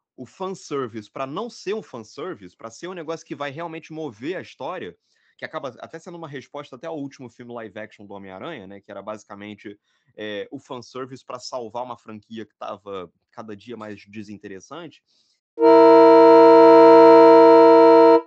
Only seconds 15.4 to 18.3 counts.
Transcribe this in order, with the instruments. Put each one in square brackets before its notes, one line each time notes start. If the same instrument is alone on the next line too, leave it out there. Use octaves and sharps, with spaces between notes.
[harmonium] E4 A#4